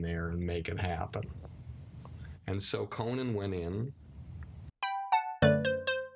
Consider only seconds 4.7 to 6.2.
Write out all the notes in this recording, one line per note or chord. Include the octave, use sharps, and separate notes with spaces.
G5 B5
F#5 A5
F#2 D3 A3 B4 D5
C5
C5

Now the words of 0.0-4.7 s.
there and make it happen. And so Conan went in